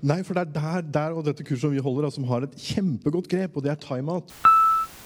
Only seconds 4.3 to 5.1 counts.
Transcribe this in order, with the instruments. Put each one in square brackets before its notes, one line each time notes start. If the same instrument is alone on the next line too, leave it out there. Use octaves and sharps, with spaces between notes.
[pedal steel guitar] E6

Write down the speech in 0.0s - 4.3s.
nei, for det er der, der og dette kurset vi holder, da, som har et kjempegodt grep, og det er time-out.